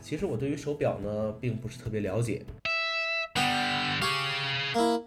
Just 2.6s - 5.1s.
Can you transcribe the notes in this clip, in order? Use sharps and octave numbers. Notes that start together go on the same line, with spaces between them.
E5
D3 G3 B3 G5
G4 G#4 F5 C#6
A#3 E4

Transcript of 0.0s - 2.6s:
其实我对于手表呢，并不是特别了解